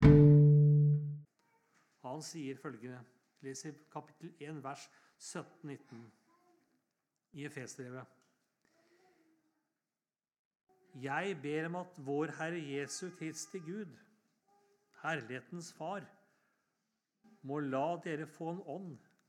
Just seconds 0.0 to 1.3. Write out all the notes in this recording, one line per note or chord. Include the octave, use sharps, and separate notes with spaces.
D3 D4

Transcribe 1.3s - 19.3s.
Han sier følgende Les i kapittel 1, vers 17-19 i Efesdrevet. Jeg ber om at vår Herre Jesu Kristi Gud, Herlighetens Far, må la dere få en ånd